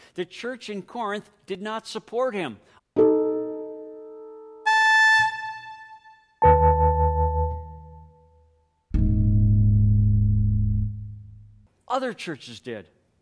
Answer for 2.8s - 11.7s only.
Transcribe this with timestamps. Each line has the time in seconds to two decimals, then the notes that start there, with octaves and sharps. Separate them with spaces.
2.96 D#4 A4
4.67 A5
6.42 D#2 B4 A5
8.94 D#1 G#2